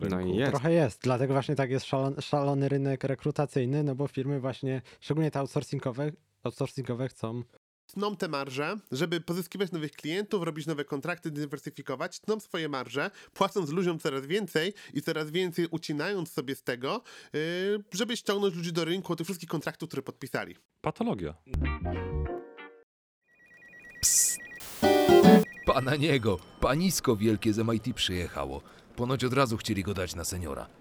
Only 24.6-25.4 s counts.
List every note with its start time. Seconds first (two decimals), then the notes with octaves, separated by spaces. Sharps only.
24.82 D4 D#4 F#4 G4
25.08 F4 G4 C5
25.23 F#3 G#3 A3 B3 D4 C#5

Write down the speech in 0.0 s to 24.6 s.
rynku. No i jest. Trochę jest, dlatego właśnie tak jest szalony, szalony rynek rekrutacyjny, no bo firmy właśnie, szczególnie te outsourcingowe, outsourcingowe chcą Tną te marże, żeby pozyskiwać nowych klientów, robić nowe kontrakty, dywersyfikować, tną swoje marże, płacąc ludziom coraz więcej i coraz więcej ucinając sobie z tego, yy, żeby ściągnąć ludzi do rynku od tych wszystkich kontraktów, które podpisali. Patologia. Psst,